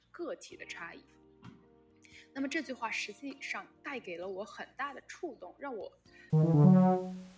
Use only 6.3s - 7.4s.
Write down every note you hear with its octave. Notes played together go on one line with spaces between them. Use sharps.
D#3
E3
D3
F#3